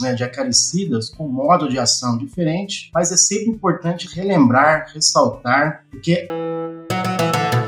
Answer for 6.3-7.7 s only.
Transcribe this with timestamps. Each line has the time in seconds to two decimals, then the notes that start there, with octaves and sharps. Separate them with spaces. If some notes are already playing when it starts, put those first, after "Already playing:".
Already playing: E3
6.90 F#3
7.05 F#3
7.19 E3
7.33 D3
7.52 B2